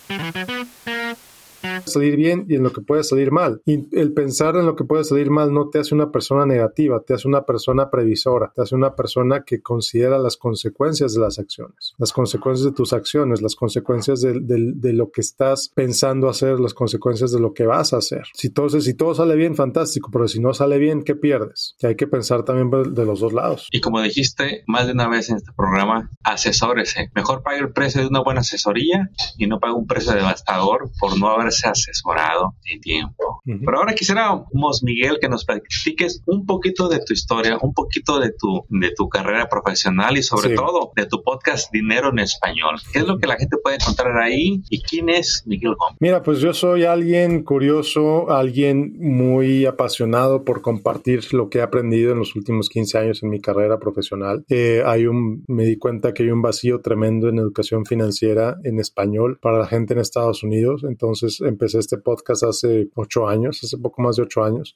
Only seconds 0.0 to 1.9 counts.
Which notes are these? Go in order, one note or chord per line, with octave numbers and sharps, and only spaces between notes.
G3
D3
E3
F#3
B3
A#3
F#3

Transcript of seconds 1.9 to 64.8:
salir bien y en lo que puede salir mal. Y el pensar en lo que puede salir mal no te hace una persona negativa, te hace una persona previsora, te hace una persona que considera las consecuencias de las acciones, las consecuencias de tus acciones, las consecuencias de, de, lo que estás pensando hacer, las consecuencias de lo que vas a hacer. Si todo, si todo sale bien, fantástico, pero si no sale bien, ¿qué pierdes? Y hay que pensar también de los dos lados. Y como dijiste más de una vez en este programa, asesórese. Mejor pague el precio de una buena asesoría y no pague un precio devastador por no haberse asesorado en tiempo. Pero ahora quisiéramos, Miguel, que nos platiques un poquito de tu historia, un poquito de tu, de tu carrera profesional y sobre todo de tu podcast Dinero en Español. ¿Qué es lo que la gente puede encontrar ahí y quién es Miguel Gómez? Mira, pues yo soy alguien curioso, alguien muy apasionado por compartir lo que he aprendido en los últimos 15 años en mi carrera profesional. Eh, hay un, me di cuenta que hay un vacío tremendo en educación financiera en español para la gente en Estados Unidos. Entonces empecé este podcast hace ocho años, hace poco más de ocho años.